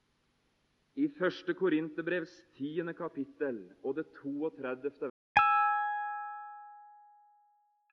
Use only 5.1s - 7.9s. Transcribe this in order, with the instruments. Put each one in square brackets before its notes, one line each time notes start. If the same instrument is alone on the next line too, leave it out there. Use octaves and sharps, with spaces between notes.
[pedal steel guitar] G#5 E6